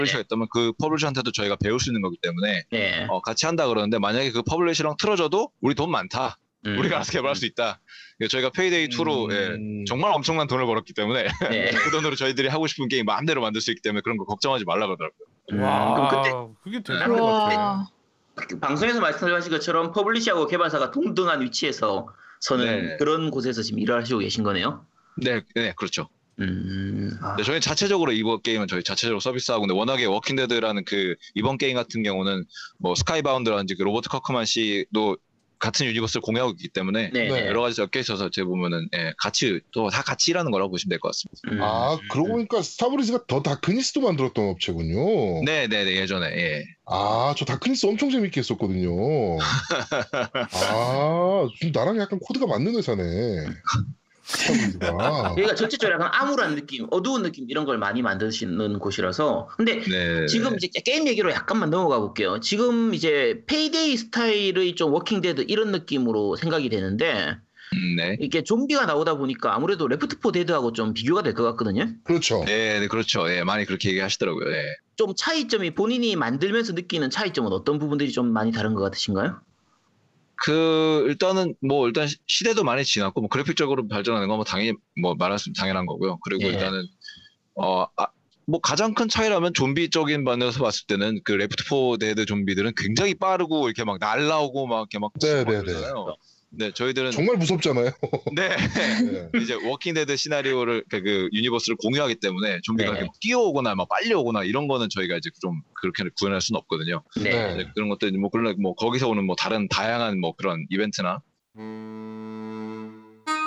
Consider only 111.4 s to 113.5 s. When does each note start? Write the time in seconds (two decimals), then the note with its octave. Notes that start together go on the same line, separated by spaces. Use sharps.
111.57 A2
113.27 D#4 D#6